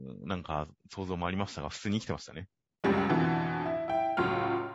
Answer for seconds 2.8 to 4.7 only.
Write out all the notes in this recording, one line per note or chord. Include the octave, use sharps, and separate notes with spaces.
C#2 F#2 G3 G#3
F2 B2 D3 E3
E4
E4 G5
C#2 A2 F#3 F4 C6 F6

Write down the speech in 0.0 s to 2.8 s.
なんか想像もありましたが、普通に生きてましたね。